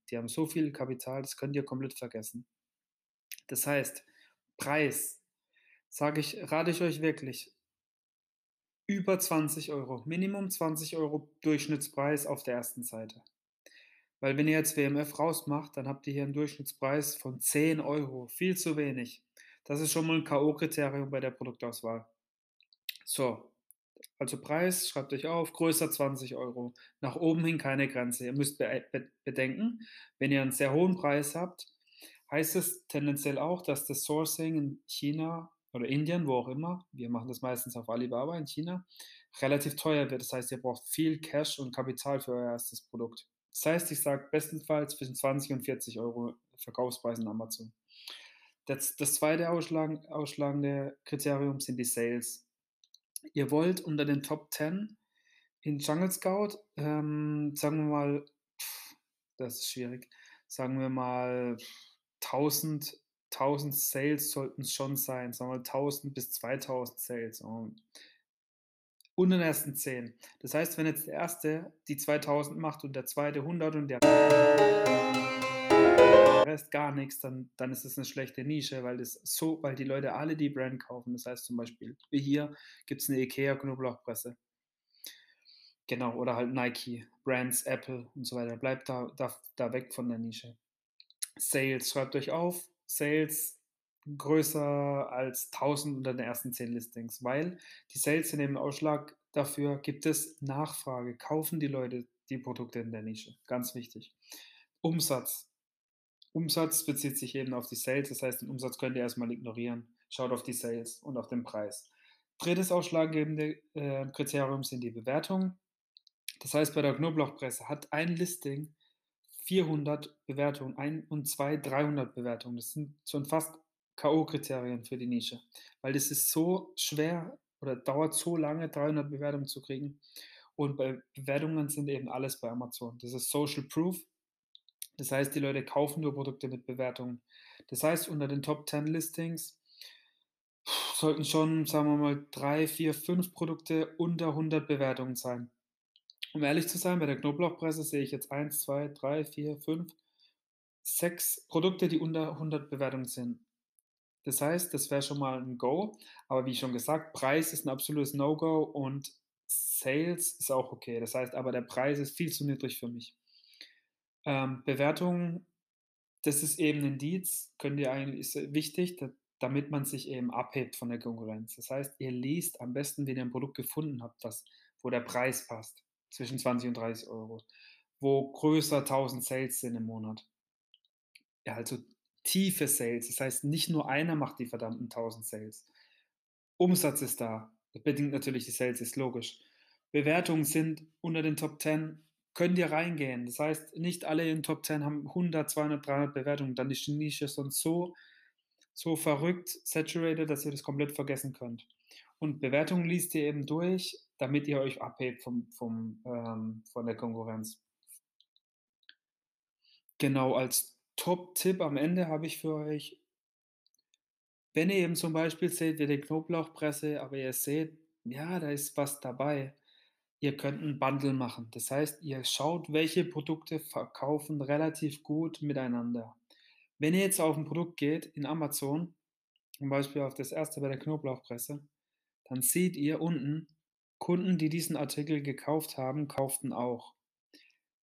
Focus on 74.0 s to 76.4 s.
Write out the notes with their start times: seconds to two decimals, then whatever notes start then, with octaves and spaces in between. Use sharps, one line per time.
74.02 D3 D#4
74.30 D3
74.58 G#3
74.86 C4
75.14 C4
75.42 C4
75.70 G#3 E4
75.84 F4
75.98 G#3 B4
76.13 C5
76.26 D4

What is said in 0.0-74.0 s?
Die haben so viel Kapital, das könnt ihr komplett vergessen. Das heißt, Preis, sage ich, rate ich euch wirklich, über 20 Euro, Minimum 20 Euro Durchschnittspreis auf der ersten Seite. Weil wenn ihr jetzt WMF rausmacht, dann habt ihr hier einen Durchschnittspreis von 10 Euro, viel zu wenig. Das ist schon mal ein K.O.-Kriterium bei der Produktauswahl. So, also Preis, schreibt euch auf, größer 20 Euro. Nach oben hin keine Grenze. Ihr müsst be be bedenken, wenn ihr einen sehr hohen Preis habt, heißt es tendenziell auch, dass das Sourcing in China oder Indien, wo auch immer, wir machen das meistens auf Alibaba in China, relativ teuer wird. Das heißt, ihr braucht viel Cash und Kapital für euer erstes Produkt. Das heißt, ich sage bestenfalls zwischen 20 und 40 Euro Verkaufspreis in Amazon. Das, das zweite ausschlagende Kriterium sind die Sales ihr wollt unter den Top 10 in Jungle Scout, ähm, sagen wir mal, das ist schwierig, sagen wir mal 1000, 1000 Sales sollten es schon sein, sagen wir mal 1000 bis 2000 Sales. Und unter den ersten 10. Das heißt, wenn jetzt der erste die 2000 macht und der zweite 100 und der